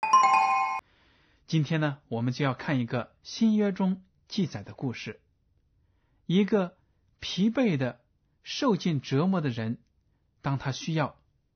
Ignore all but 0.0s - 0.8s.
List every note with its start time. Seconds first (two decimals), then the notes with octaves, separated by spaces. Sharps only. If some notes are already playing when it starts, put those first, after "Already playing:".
0.03 A5
0.13 C6
0.23 G5
0.33 A5